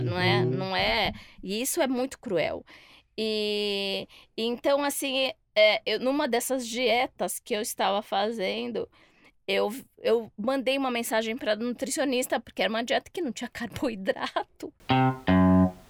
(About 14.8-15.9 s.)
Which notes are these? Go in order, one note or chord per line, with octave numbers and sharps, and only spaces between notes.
C3
F#2